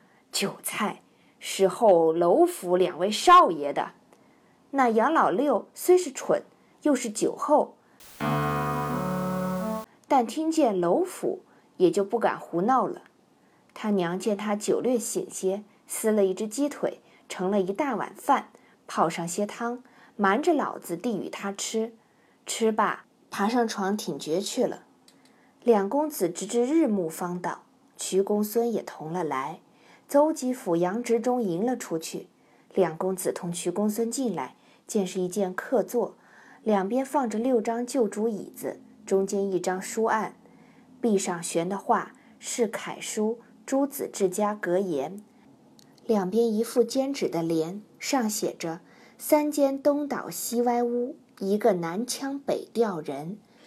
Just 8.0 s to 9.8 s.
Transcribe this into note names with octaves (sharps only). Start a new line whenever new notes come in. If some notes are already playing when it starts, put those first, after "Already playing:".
D2 B3
F#3
A3